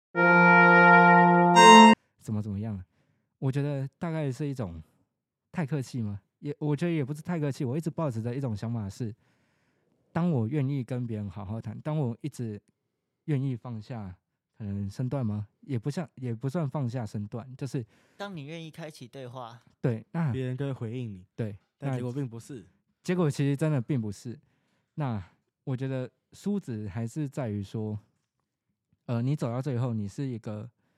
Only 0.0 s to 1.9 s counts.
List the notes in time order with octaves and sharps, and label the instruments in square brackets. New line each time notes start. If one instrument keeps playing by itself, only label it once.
[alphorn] F3 [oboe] A#4
[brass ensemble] A3 [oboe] C5 [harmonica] A#5